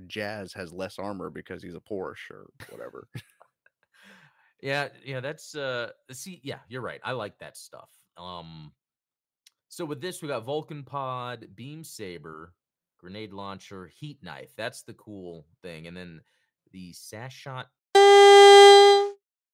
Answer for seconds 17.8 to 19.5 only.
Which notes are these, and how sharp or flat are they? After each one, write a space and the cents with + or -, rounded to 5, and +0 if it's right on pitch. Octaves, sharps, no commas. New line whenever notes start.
G4 +40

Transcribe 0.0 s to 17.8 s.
Jazz has less armor because he's a Porsche or whatever. Yeah, yeah, that's uh see, yeah, you're right. I like that stuff. Um so with this we got Vulcan pod, beam saber, grenade launcher, heat knife. That's the cool thing. And then the Sashot